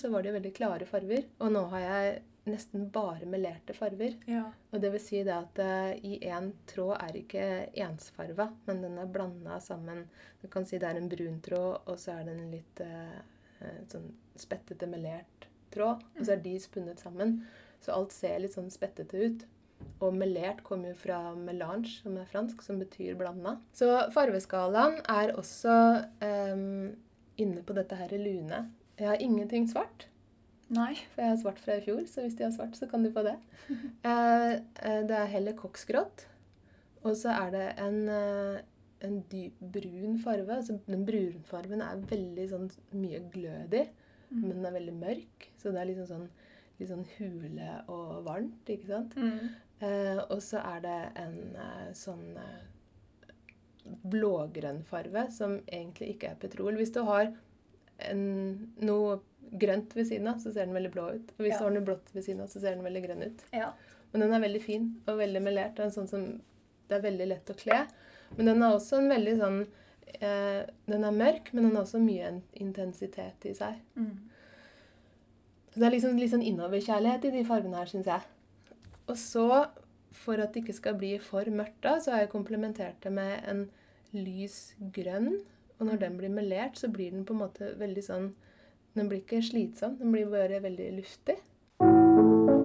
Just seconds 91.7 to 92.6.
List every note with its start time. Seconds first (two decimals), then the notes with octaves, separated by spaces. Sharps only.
91.80 A2 E3 F#4
92.17 A3
92.48 C#4